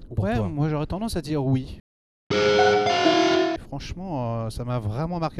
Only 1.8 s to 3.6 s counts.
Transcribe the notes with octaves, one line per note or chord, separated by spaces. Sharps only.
G#4 C5
F#5
F#4 F5
E4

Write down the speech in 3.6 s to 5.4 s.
Franchement, euh, ça m'a vraiment marqué.